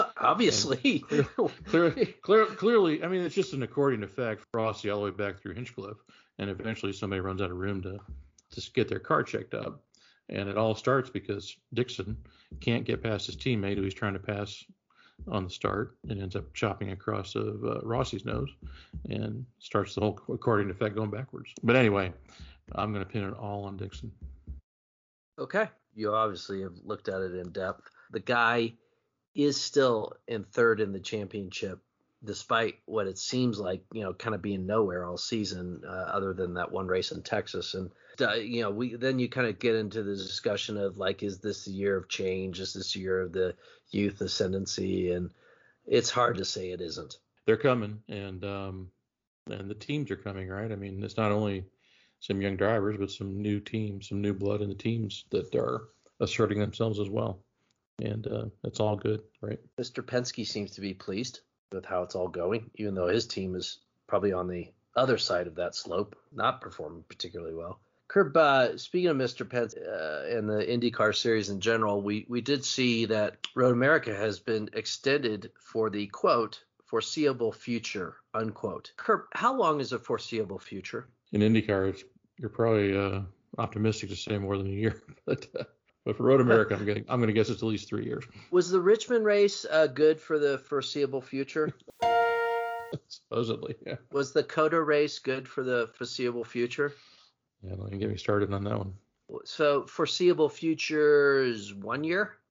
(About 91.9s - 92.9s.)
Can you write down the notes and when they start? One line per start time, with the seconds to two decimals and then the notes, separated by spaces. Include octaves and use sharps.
92.02 A#4 F5